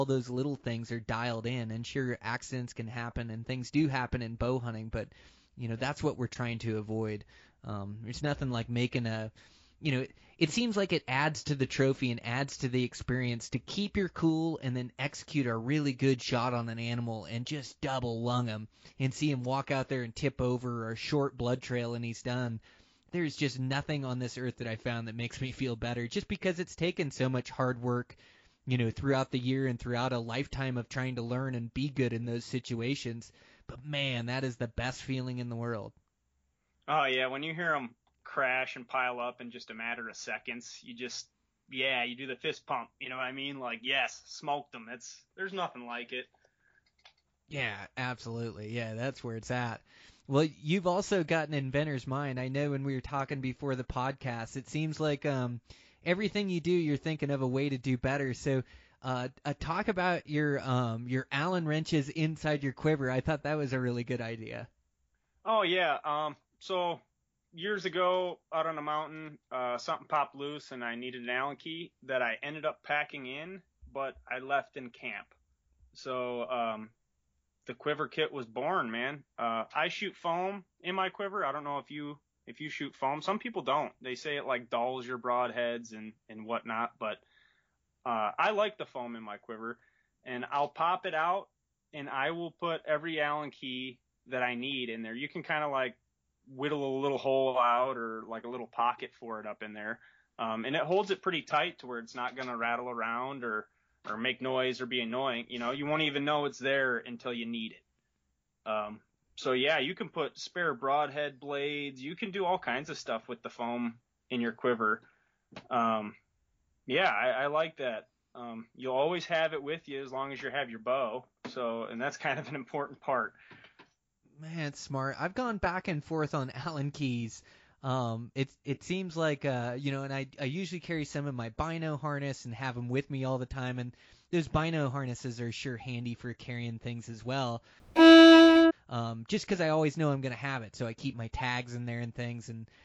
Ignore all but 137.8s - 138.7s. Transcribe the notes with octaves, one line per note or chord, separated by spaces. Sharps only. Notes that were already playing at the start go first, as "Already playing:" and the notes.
E4